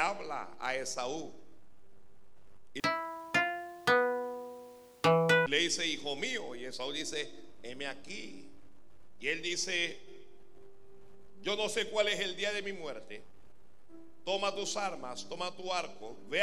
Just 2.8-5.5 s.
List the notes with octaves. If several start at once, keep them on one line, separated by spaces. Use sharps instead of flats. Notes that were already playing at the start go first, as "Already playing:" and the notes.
E4
F4
B3
E3
B4